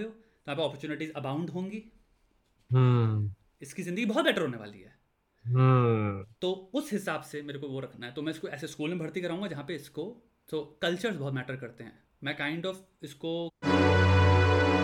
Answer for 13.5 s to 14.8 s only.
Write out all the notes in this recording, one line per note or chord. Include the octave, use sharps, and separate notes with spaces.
F#2 D3 F#3 B4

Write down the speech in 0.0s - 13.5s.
हो तो यहाँ पे अपॉर्चुनिटीज़ अबाउंड होंगी। हम्म इसकी ज़िंदगी बहुत बेटर होने वाली है। तो उस हिसाब से मेरे को वो रखना है तो मैं इसको ऐसे स्कूल में भर्ती कराऊँगा जहाँ पे इसको तो कल्चर्स बहुत मैटर करते हैं मैं काइंड ऑफ़ इसको